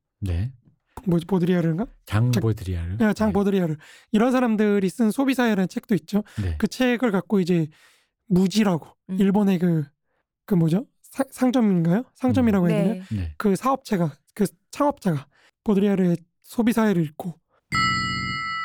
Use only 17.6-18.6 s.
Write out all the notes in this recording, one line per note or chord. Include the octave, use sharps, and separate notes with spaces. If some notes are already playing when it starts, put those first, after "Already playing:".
F#1 B1 E6 B6 C7